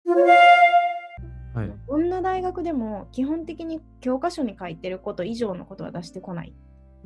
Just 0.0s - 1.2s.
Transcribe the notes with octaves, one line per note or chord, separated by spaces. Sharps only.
F4
C#5
F5